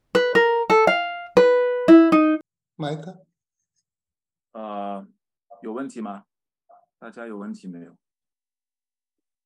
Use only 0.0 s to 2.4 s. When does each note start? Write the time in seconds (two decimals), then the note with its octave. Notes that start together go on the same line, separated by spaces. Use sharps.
0.15 B4
0.35 A#4
0.70 A4
0.87 F5
1.37 B4
1.88 E4
2.12 D#4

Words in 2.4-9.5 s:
Mike，呃，有问题吗？大家有问题没有